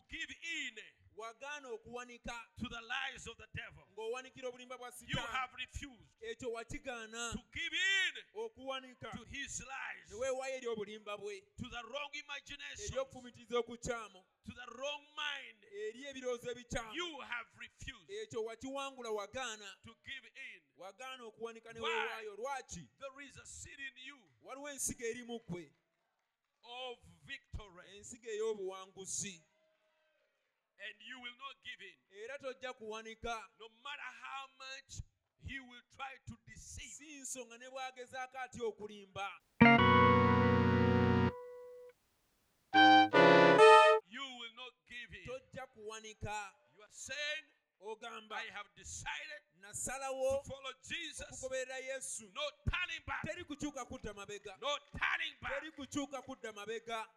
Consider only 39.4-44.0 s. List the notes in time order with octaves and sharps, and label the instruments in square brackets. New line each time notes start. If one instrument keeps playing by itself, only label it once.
[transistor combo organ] C#3 A#4 [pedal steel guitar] A#3 F5
[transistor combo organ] F#2 B2 A#3 [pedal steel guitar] B4 B5 C#6
[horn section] G#2 G5
C#3 F3 D4 E4 B4
A4 D#5